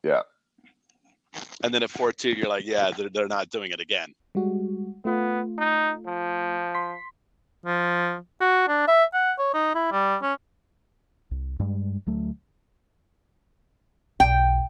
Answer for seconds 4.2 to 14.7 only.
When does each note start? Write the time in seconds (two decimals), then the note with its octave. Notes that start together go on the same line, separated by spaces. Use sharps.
4.35 G3 G#3 F#4
5.05 A3 B3 F4
5.58 D#4
6.06 F3
6.75 C6 B6
7.66 F3
8.41 F#4
8.68 D4
8.87 E5
9.13 F#5
9.38 C#5
9.54 D#4
9.75 E4
9.91 G3
10.22 C#4
11.31 C2
11.60 G2 G3 G#3
12.07 D2 F#3 A3
14.20 B1 E2 G5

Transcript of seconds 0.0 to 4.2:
Yeah. And then at four two, you're like, yeah, they're they're not doing it again.